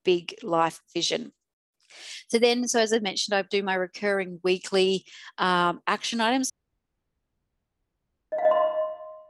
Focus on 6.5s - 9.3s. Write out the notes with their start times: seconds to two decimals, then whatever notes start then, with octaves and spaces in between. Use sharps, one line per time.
8.32 D#5
8.38 F5
8.45 D#5
8.51 C6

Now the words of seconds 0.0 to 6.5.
big life vision. So then, so as I mentioned, I do my recurring weekly um, action items.